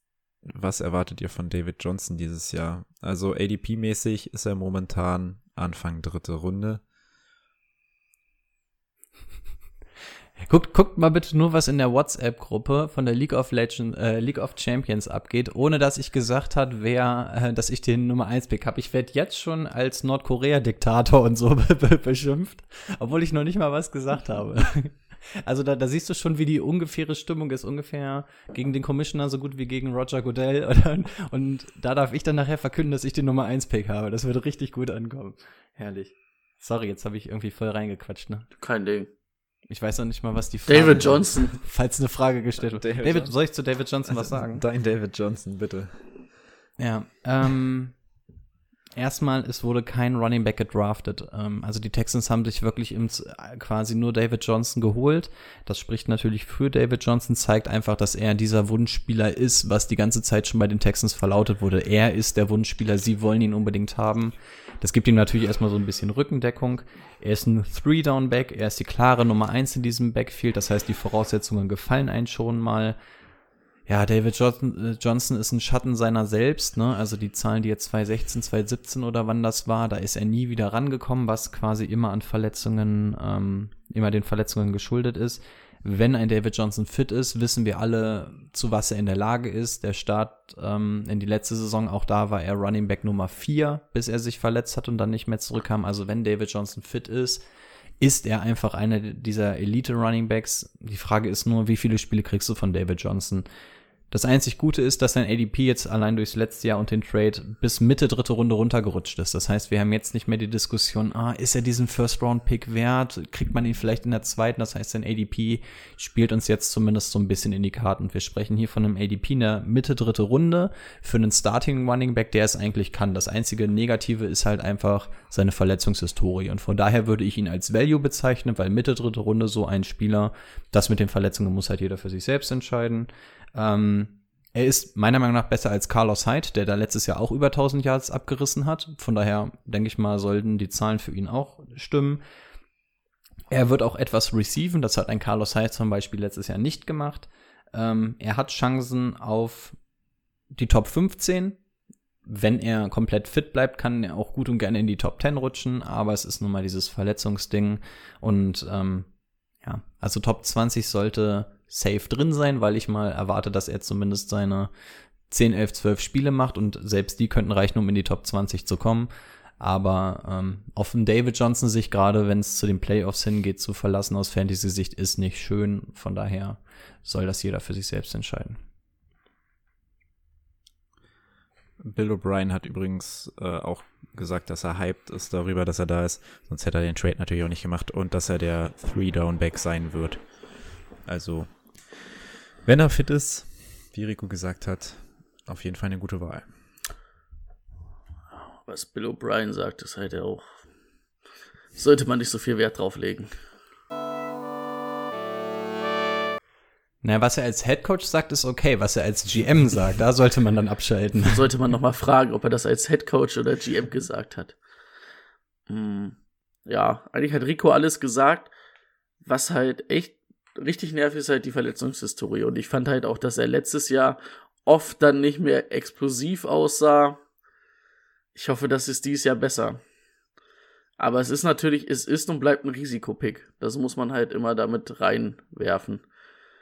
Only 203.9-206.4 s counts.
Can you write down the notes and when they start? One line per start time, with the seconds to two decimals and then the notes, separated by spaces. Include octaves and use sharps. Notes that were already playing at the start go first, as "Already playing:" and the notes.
Already playing: D3 B3 E5
204.40 D5
205.11 A2 F#3 A3
205.80 D5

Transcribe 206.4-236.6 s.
Na, was er als Headcoach sagt, ist okay. Was er als GM sagt, da sollte man dann abschalten. Sollte man noch mal fragen, ob er das als Headcoach oder GM gesagt hat. Hm. Ja, eigentlich hat Rico alles gesagt, was halt echt richtig nervig ist halt die Verletzungshistorie. Und ich fand halt auch, dass er letztes Jahr oft dann nicht mehr explosiv aussah. Ich hoffe, das ist dies Jahr besser. Aber es ist natürlich, es ist und bleibt ein Risikopick. Das muss man halt immer damit reinwerfen.